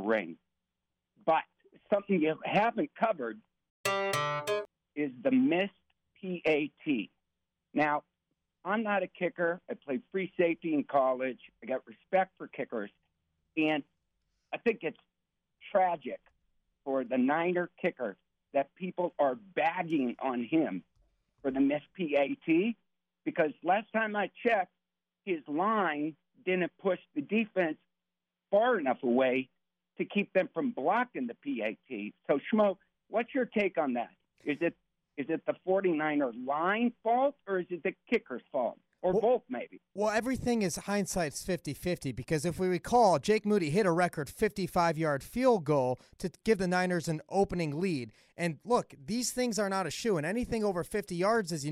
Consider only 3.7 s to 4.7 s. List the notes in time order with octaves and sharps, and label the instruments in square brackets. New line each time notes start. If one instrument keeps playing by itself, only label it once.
[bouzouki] G3
D3
G#3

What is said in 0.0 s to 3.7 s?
ring. But something you haven't covered